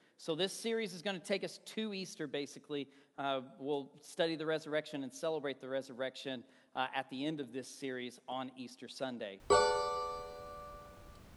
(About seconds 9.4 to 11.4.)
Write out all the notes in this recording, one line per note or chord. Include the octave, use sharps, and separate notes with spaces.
G#4 B4 D5 F#5 A5 B5